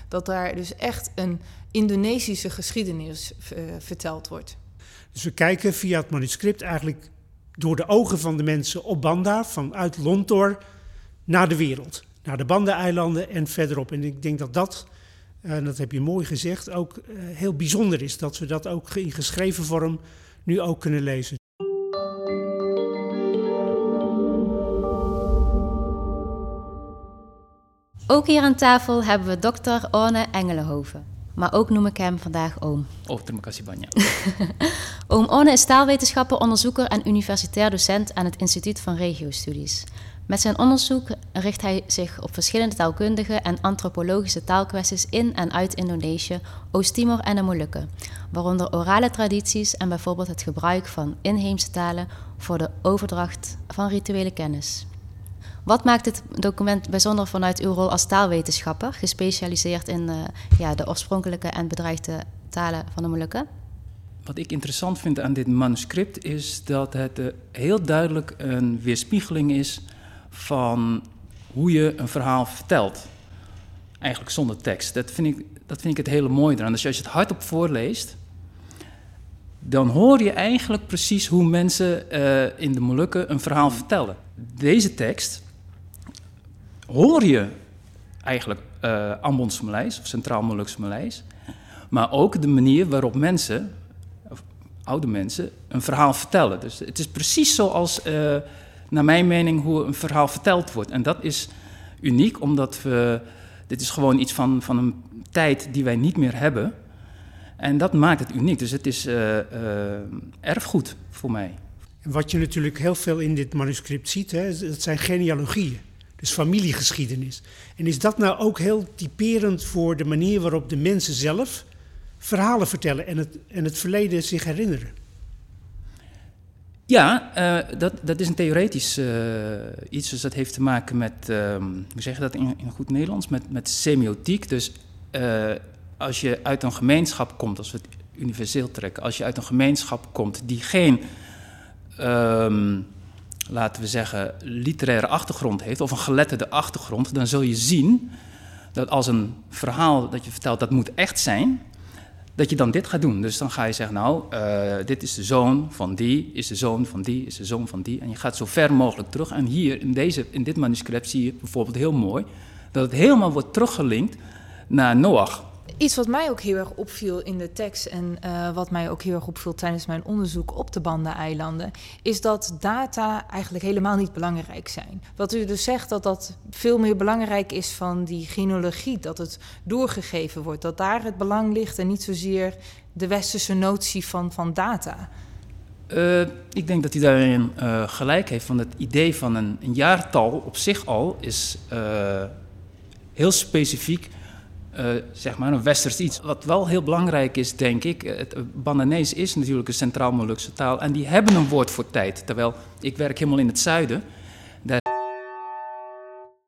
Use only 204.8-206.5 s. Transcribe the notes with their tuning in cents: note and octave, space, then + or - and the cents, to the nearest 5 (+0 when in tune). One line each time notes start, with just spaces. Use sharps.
F#4 +35 D#5 +0 A5 +0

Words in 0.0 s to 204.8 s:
dat daar dus echt een Indonesische geschiedenis uh, verteld wordt. Dus we kijken via het manuscript eigenlijk door de ogen van de mensen op Banda, vanuit Lontor naar de wereld. Naar de Banda-eilanden en verderop. En ik denk dat dat, en dat heb je mooi gezegd, ook heel bijzonder is. Dat we dat ook in geschreven vorm nu ook kunnen lezen. Ook hier aan tafel hebben we dokter Orne Engelenhoven. Maar ook noem ik hem vandaag oom. Oh, terima kasih banyak. oom Orne is taalwetenschapper, onderzoeker en universitair docent aan het Instituut van Regiostudies. Met zijn onderzoek richt hij zich op verschillende taalkundige en antropologische taalkwesties in en uit Indonesië, Oost-Timor en de Molukken, waaronder orale tradities en bijvoorbeeld het gebruik van inheemse talen voor de overdracht van rituele kennis. Wat maakt dit document bijzonder vanuit uw rol als taalwetenschapper, gespecialiseerd in uh, ja, de oorspronkelijke en bedreigde talen van de Molukken? Wat ik interessant vind aan dit manuscript is dat het uh, heel duidelijk een weerspiegeling is van hoe je een verhaal vertelt. Eigenlijk zonder tekst. Dat vind ik, dat vind ik het hele mooie. Dus als je het hardop voorleest, dan hoor je eigenlijk precies hoe mensen uh, in de Molukken een verhaal vertellen. Deze tekst hoor je eigenlijk uh, Ambons Maleis of Centraal Molukse Maleis, maar ook de manier waarop mensen, of oude mensen, een verhaal vertellen. Dus het is precies zoals, uh, naar mijn mening, hoe een verhaal verteld wordt. En dat is uniek, omdat we, dit is gewoon iets van, van een tijd die wij niet meer hebben. En dat maakt het uniek. Dus het is uh, erfgoed voor mij. Wat je natuurlijk heel veel in dit manuscript ziet, hè, dat zijn genealogieën. Dus familiegeschiedenis. En is dat nou ook heel typerend voor de manier waarop de mensen zelf verhalen vertellen en het, en het verleden zich herinneren? Ja, uh, dat, dat is een theoretisch uh, iets. Dus dat heeft te maken met, um, hoe zeg je dat in, goed Nederlands? Met, met semiotiek. Dus uh, als je uit een gemeenschap komt, als we het universeel trekken, als je uit een gemeenschap komt die geen. Um, laten we zeggen, literaire achtergrond heeft, of een geletterde achtergrond, dan zul je zien dat als een verhaal dat je vertelt, dat moet echt zijn, dat je dan dit gaat doen. Dus dan ga je zeggen, nou, uh, dit is de zoon van die, is de zoon van die, is de zoon van die. En je gaat zo ver mogelijk terug. En hier, in, deze, in dit manuscript, zie je bijvoorbeeld heel mooi, dat het helemaal wordt teruggelinkt naar Noach. Iets wat mij ook heel erg opviel in de tekst en uh, wat mij ook heel erg opviel tijdens mijn onderzoek op de Banda-eilanden, is dat data eigenlijk helemaal niet belangrijk zijn. Wat u dus zegt dat dat veel meer belangrijk is van die genealogie, dat het doorgegeven wordt, dat daar het belang ligt en niet zozeer de westerse notie van, van data. Uh, ik denk dat hij daarin uh, gelijk heeft, van het idee van een, een jaartal op zich al is heel specifiek uh, zeg maar een westers iets. Wat wel heel belangrijk is, denk ik, het Bananees is natuurlijk een centraal Molukse taal en die hebben een woord voor tijd. Terwijl ik werk helemaal in het zuiden, daar